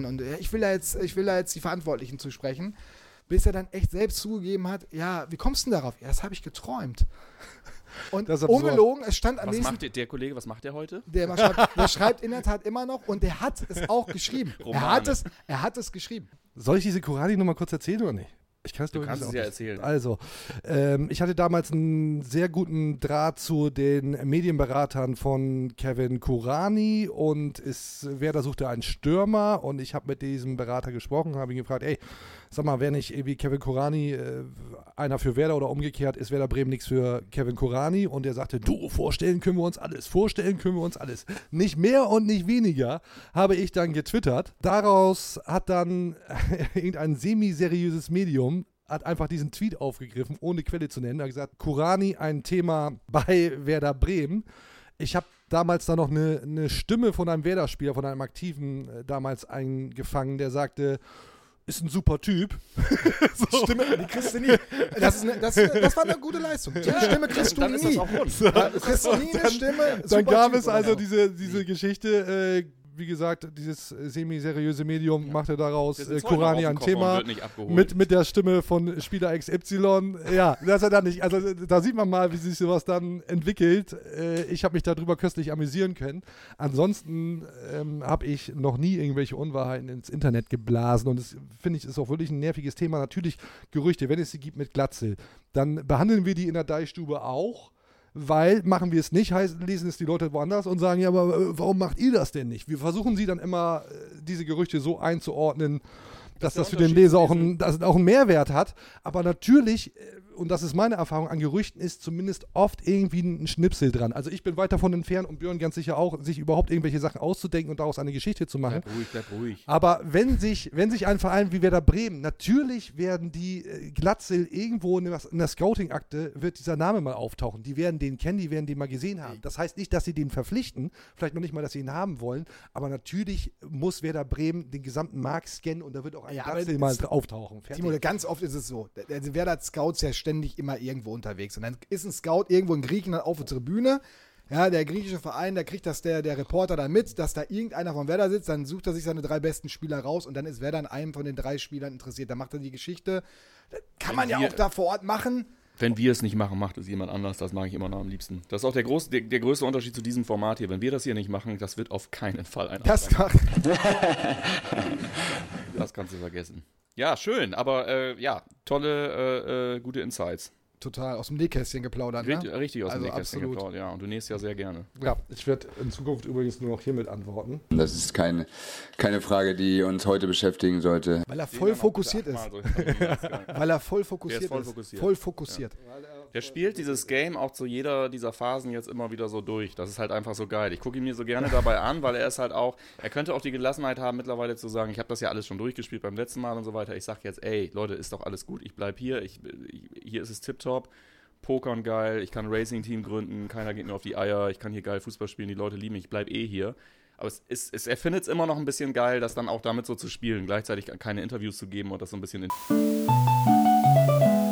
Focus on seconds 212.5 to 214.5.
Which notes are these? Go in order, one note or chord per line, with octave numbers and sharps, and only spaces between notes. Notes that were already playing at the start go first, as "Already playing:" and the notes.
Already playing: B5
A3 D4
B2 A5
A5
A3 D4 F#5
F#5
C#3 F#5
E5
D5
G#3 B3 E5